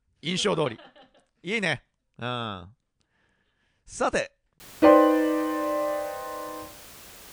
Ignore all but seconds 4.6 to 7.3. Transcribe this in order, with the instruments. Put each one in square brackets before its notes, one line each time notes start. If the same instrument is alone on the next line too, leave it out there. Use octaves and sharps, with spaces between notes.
[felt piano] D#4 B4 C5 D5 G5 C6